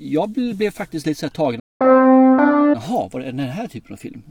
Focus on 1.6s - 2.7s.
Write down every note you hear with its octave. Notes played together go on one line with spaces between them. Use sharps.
C4
D4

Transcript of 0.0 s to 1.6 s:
Jag blev, blev faktiskt lite så här tagen.